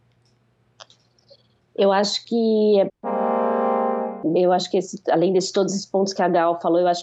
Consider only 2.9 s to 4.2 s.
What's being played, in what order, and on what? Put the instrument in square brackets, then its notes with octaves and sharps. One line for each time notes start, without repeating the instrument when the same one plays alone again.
[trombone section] G3 G#3 A#3 C4